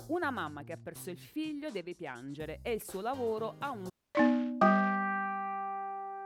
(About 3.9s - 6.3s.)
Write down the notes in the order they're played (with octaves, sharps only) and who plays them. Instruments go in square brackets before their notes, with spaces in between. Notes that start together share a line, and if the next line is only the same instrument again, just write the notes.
[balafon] B3 D#4 D5
[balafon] G3 [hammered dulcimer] G4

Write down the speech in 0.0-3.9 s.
Una mamma che ha perso il figlio deve piangere e il suo lavoro ha un